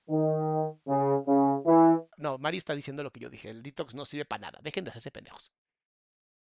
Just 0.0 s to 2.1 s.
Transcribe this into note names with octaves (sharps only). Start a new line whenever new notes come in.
D#3
C#3
C#3
E3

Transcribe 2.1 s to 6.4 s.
No, Mari está diciendo lo que yo dije. El detox no sirve para nada. Dejen de hacerse pendejos.